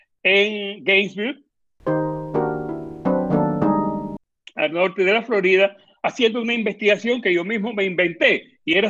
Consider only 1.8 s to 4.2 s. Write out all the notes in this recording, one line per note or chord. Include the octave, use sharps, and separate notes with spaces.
D#3 D#4 G4 C5
D#3 A#3 D4 F#4 G4 A#4
E4
F#3 C4 D4 B4
D#3 F#3 A#3 B3 D4 A4
G3 G#3 D4 D#4 G4 G#4